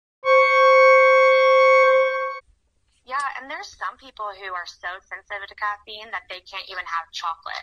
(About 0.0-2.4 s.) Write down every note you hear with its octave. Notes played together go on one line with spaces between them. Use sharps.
C5 C#6